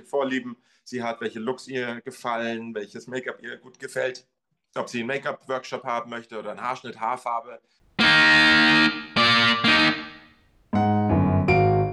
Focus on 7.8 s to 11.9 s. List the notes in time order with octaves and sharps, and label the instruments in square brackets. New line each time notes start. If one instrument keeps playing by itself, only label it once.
[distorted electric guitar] A#3 D#4
A#3 D5
A#3 D#4
[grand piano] G#2 F#5
G1 F#2
G#1 F#4 F5 D7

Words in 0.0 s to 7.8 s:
Vorlieben sie hat, welche Looks ihr gefallen, welches Make-up ihr gut gefällt ob sie einen Make-up-Workshop haben möchte oder einen Haarschnitt, Haarfarbe,